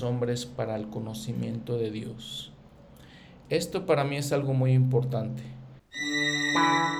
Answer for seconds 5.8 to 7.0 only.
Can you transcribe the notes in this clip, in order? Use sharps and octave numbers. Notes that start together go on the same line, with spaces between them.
D3 A#6 B6
E3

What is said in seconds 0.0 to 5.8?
hombres para el conocimiento de Dios. Esto para mí es algo muy importante.